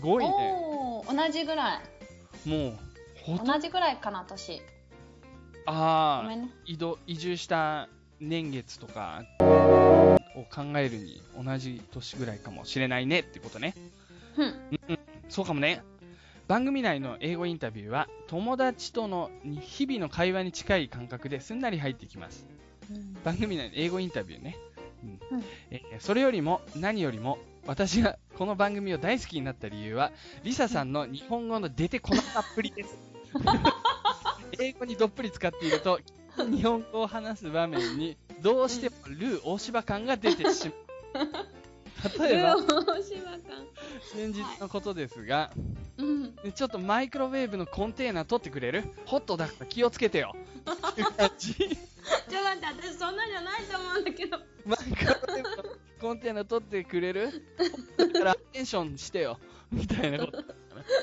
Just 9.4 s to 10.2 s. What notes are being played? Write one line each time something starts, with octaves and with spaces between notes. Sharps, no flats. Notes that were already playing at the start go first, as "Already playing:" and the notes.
Already playing: F#2 D#3 F#3
F#4
F#4
E4